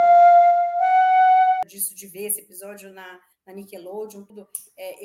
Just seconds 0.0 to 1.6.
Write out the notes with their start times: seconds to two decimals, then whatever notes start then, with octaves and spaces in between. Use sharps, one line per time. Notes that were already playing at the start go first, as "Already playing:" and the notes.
Already playing: F5
0.79 F#5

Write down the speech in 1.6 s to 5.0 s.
disso, de ver esse episódio na, na Nickelodeon, tudo. É,